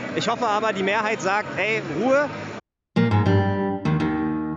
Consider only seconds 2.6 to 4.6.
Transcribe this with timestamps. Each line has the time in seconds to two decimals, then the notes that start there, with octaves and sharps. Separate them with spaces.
2.96 A#2 A#3
3.11 G#2 G#3
3.26 G2 G3
3.85 D#2 D#3
4.00 D#2 D#3